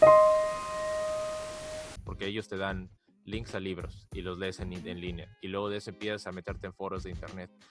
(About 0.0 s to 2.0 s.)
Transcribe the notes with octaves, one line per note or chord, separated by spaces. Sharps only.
D#5 C6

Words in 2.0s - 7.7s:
Porque ellos te dan links a libros y los lees en, en, línea. Y luego de eso empiezas a meterte en foros de internet.